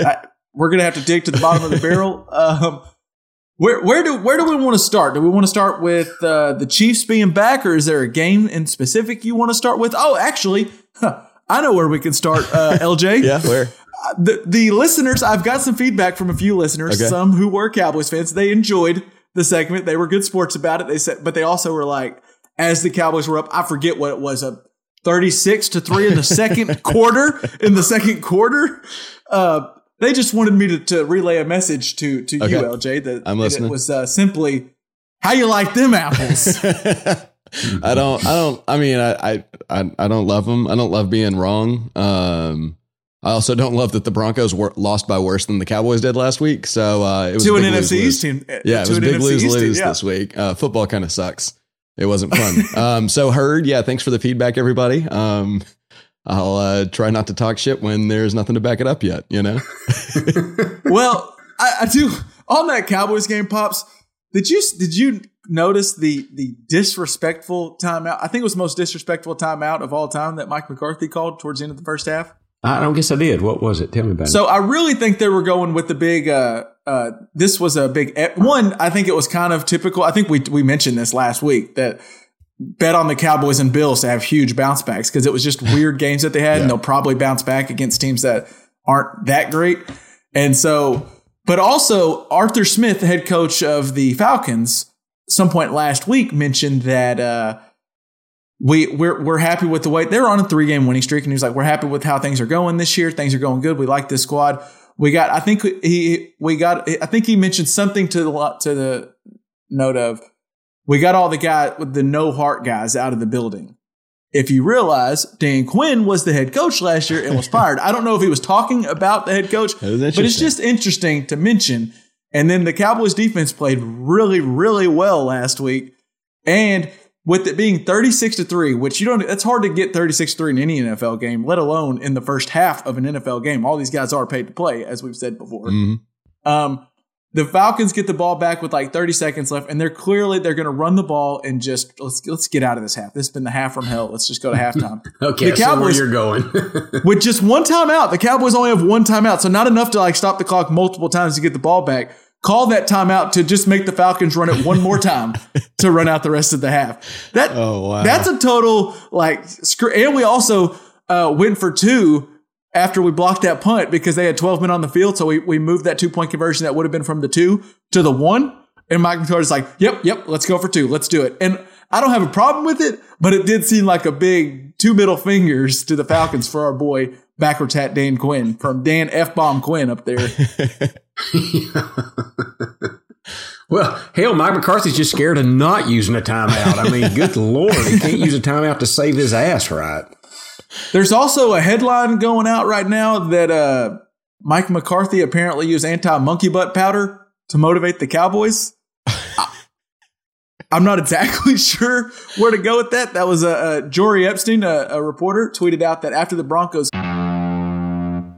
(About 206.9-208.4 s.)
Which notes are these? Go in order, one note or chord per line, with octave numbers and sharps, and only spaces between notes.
F#2
F2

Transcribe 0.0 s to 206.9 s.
I, we're going to have to dig to the bottom of the barrel. Um, where where do where do we want to start? Do we want to start with uh, the Chiefs being back, or is there a game in specific you want to start with? Oh, actually, huh, I know where we can start. Uh, LJ, Yeah, where? the the listeners. I've got some feedback from a few listeners, Okay. some who were Cowboys fans. They enjoyed the segment. They were good sports about it. They said, but they also were like, as the Cowboys were up, I forget what it was, a thirty six to three in the second quarter. In the second quarter. Uh, they just wanted me to, to relay a message to to Okay. you, LJ. That I'm that listening. It was uh, simply how you like them apples. I don't. I don't. I mean, I, I. I. Don't love them. I don't love being wrong. Um. I also don't love that the Broncos were lost by worse than the Cowboys did last week. So uh, it was to a an big NFC. East team. uh, Yeah, it was a big lose lose yeah. this week. Uh, football kind of sucks. It wasn't fun. um, so heard, yeah. Thanks for the feedback, everybody. Um, I'll uh, try not to talk shit when there's nothing to back it up yet. You know. well, I, I do on that Cowboys game, pops. Did you did you notice the the disrespectful timeout? I think it was the most disrespectful timeout of all time that Mike McCarthy called towards the end of the first half. I don't guess I did. What was it? Tell me about it. So I really think they were going with the big. Uh, uh, this was a big one. I think it was kind of typical. I think we we mentioned this last week that bet on the Cowboys and Bills to have huge bounce backs because it was just weird games that they had, and they'll probably bounce back against teams that aren't that great. And so, but also Arthur Smith, the head coach of the Falcons, some point last week mentioned that. Uh, we we're we're happy with the way they were on a three game winning streak, and he was like, "We're happy with how things are going this year. Things are going good. We like this squad. We got. I think he we got. I think he mentioned something to the to the note of we got all the guy with the no heart guys out of the building. If you realize, Dan Quinn was the head coach last year and was fired. I don't know if he was talking about the head coach, but it's just interesting to mention. And then the Cowboys defense played really, really well last week. And with it being 36 to 3, which you don't, it's hard to get 36 to 3 in any NFL game, let alone in the first half of an NFL game. All these guys are paid to play, as we've said before. Mhm. Um, the Falcons get the ball back with like 30 seconds left, and they're clearly they're going to run the ball and just let's let's get out of this half. This has been the half from hell. Let's just go to halftime. Okay, the so where Cowboys- you're going. with just one timeout. The Cowboys only have one timeout, so not enough to like stop the clock multiple times to get the ball back. Call that timeout to just make the Falcons run it one more time to run out the rest of the half. That Oh wow. that's a total like screw. And we also uh, went for two after we blocked that punt because they had 12 men on the field. So we, we moved that two point conversion that would have been from the two to the one. And Mike McCarthy's like, yep, yep, let's go for two. Let's do it. And I don't have a problem with it, but it did seem like a big two middle fingers to the Falcons for our boy backwards hat Dan Quinn from Dan F Bomb Quinn up there. Well, hell, Mike McCarthy's just scared of not using a timeout. I mean, good lord, he can't use a timeout to save his ass, right? There's also a headline going out right now that uh, Mike McCarthy apparently used anti monkey butt powder to motivate the Cowboys. I'm not exactly sure where to go with that. That was a, uh Jori Epstein, a, a reporter, tweeted out that after the Broncos